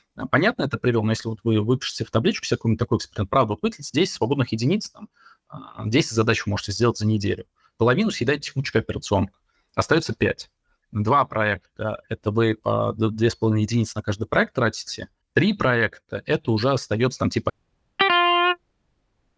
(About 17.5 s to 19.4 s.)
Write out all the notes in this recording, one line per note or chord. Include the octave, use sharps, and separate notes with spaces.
G4
F4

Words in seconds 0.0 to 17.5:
а, понятно это привел, но если вот вы выпишете в табличку себе какой-нибудь такой эксперимент, правда, вот выделите 10 свободных единиц, там, 10 а, задач вы можете сделать за неделю половину съедает текучка операционка. Остается 5. Два проекта– это вы по 2,5 единицы на каждый проект тратите. Три проекта– это уже остается там типа